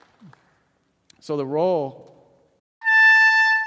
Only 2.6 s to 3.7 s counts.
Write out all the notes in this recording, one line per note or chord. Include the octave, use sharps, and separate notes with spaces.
A5